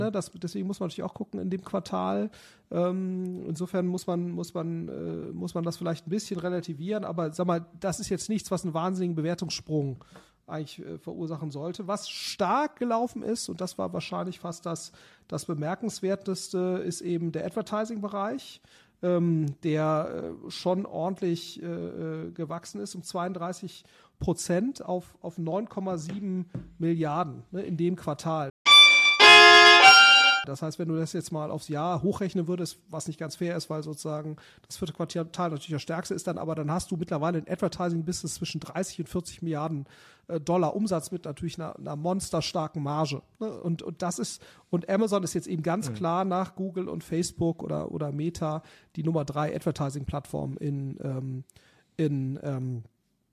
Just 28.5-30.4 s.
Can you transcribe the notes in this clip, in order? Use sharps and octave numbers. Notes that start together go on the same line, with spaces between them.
D6
F4 G#4
G5 F6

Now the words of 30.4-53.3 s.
Das heißt, wenn du das jetzt mal aufs Jahr hochrechnen würdest, was nicht ganz fair ist, weil sozusagen das vierte Quartal natürlich das stärkste ist dann, aber dann hast du mittlerweile in Advertising Business zwischen 30 und 40 Milliarden äh, Dollar Umsatz mit natürlich einer, einer monsterstarken Marge. Ne? Und, und das ist, und Amazon ist jetzt eben ganz mhm. klar nach Google und Facebook oder, oder Meta die Nummer drei Advertising-Plattform in, ähm, in ähm,